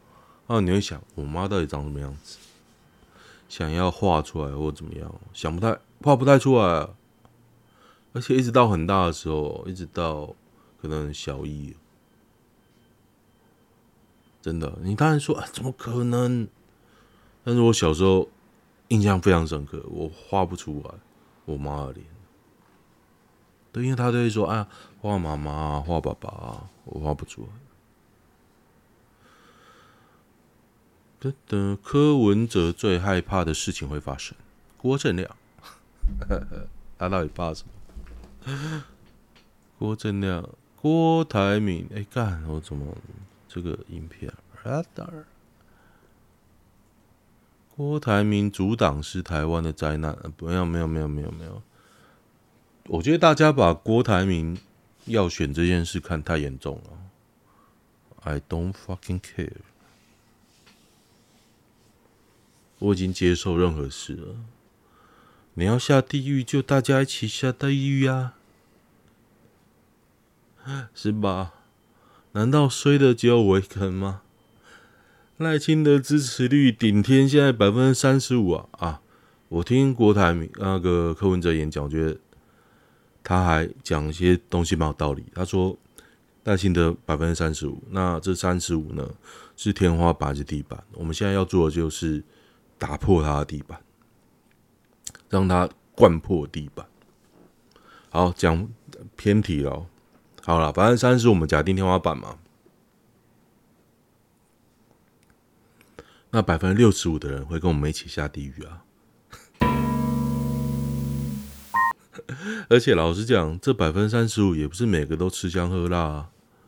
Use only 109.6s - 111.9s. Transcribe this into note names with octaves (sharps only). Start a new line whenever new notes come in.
C#2 A#3 B5
A#5 C6 A#6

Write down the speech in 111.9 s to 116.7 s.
而且老实讲，这百分之三十五也不是每个都吃香喝辣啊，